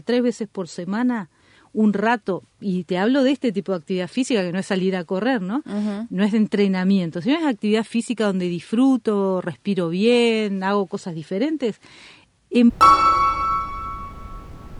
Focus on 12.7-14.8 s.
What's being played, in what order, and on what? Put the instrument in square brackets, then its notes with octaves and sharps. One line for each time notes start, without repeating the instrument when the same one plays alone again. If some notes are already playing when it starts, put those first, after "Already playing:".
[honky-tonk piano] C#6 E6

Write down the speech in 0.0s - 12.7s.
tres veces por semana, un rato, y te hablo de este tipo de actividad física que no es salir a correr, ¿no? No es de entrenamiento, sino es actividad física donde disfruto, respiro bien, hago cosas diferentes. En